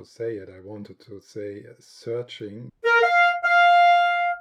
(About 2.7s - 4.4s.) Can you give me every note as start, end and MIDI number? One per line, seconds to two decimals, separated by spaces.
2.85 2.99 70
3.02 3.30 77
3.44 4.31 77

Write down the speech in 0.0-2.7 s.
say it. I wanted to say searching,